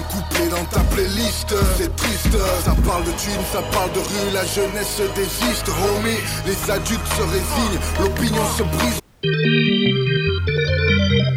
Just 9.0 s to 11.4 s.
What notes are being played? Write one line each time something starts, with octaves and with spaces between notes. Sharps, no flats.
D#3 G4
A4
A#3 G4
G3
C3
D#3
F2
D3 A4
A#4
D5
F2 C5
A4
G3 A#4
D5
C3 A#4
D#5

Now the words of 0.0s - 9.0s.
couplet dans ta playlist. C'est triste, ça parle de thunes, ça parle de rue, la jeunesse désiste, homie. Les adultes se résignent, l'opinion se brise